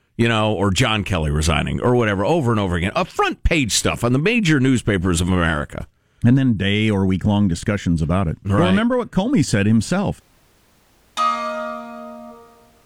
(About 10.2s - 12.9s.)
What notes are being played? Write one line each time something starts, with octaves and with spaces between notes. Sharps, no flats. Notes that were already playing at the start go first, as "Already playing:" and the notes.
A#3 D#5